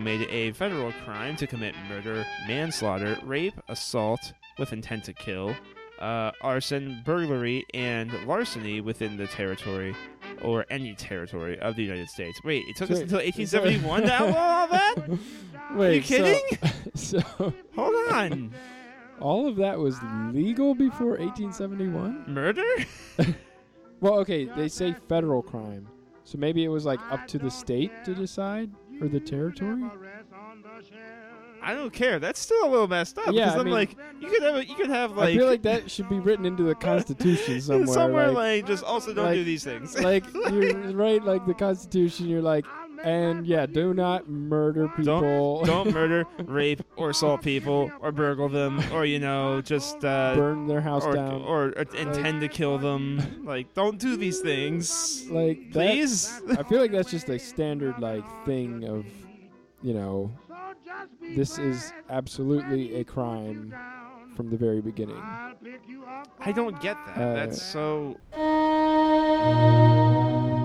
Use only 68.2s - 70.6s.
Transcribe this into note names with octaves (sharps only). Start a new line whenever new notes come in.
D#4
A#2
B2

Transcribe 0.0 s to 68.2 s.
made it a federal crime to commit murder, manslaughter, rape, assault with intent to kill, uh, arson, burglary, and larceny within the territory or any territory of the United States. Wait, it took us until 1871 to outlaw all that? Wait, so- kidding? So, Hold on. all of that was legal before 1871? Murder? Well, okay, they say federal crime. So maybe it was like up to the state to decide or the territory? I don't care. That's still a little messed up. Yeah, because I I'm mean- like, you could have, a, you could have like, I feel like that should be written into the Constitution somewhere. somewhere like, like, just also don't like- do these things. like you're right, like the Constitution. You're like, and yeah, do not murder people. don't murder, rape, or assault people, or burgle them, or you know, just uh, burn their house or, down. or, or intend to kill them. Like, don't do these things, like please. I feel like that's just a standard like thing of, you know, this is absolutely a crime from the very beginning. I don't get that. Uh, That's so.